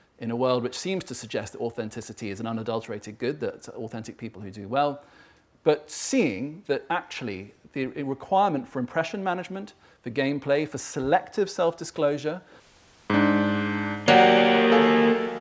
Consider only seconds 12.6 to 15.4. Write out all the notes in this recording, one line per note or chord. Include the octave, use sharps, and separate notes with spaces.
G#2 D4
F#3 A#3 G4 D5 F#5
A4 F5 G#5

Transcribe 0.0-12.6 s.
in a world which seems to suggest that authenticity is an unadulterated good, that authentic people who do well, but seeing that actually the requirement for impression management, for gameplay, for selective self disclosure,